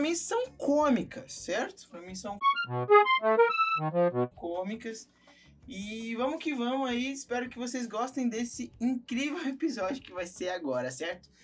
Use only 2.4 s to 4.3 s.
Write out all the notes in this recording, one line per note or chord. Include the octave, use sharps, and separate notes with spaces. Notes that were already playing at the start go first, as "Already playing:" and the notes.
C#6
F6
B2
G#4
C6
A3
A#4
E6
D#3
F3
B2